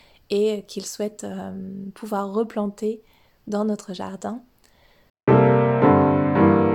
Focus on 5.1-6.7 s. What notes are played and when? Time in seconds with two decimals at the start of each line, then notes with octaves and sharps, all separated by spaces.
5.28 C3 G3 A#3 A4
5.82 G2 D3 G3 C4 A4
6.35 G2 E3 A#3